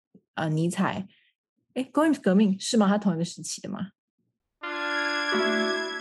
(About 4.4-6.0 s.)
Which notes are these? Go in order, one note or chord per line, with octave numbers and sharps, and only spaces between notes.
D4 F4 G#6
A3 E4 F#4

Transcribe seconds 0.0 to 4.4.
呃尼采。哎，工业革命是吗？他同一个时期的吗？